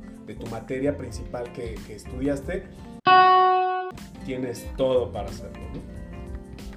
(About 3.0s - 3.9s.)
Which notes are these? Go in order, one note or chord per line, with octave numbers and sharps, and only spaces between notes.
F#4